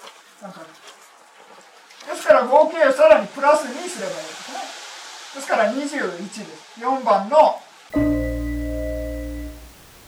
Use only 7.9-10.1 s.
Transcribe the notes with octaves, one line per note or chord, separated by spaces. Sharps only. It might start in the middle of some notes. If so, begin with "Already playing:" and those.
A#1 D4 C5 D#5 B6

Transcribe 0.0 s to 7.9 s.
三角。ですから合計をさらにプラス2すればいいんですね。ですから21です。4番の